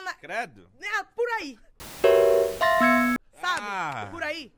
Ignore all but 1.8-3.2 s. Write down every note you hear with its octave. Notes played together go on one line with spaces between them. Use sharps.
F#4 G4 A#4 B4 C#5 E5
E5 F5 C6 A6 A#6
B3 E6 G#6 C#7